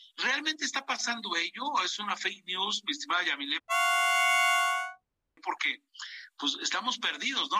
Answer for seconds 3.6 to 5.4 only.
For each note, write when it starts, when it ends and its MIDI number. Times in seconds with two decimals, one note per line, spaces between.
3.71 4.90 77
3.71 4.90 78
3.71 4.90 85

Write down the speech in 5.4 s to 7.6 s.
Porque pues estamos perdidos, ¿no?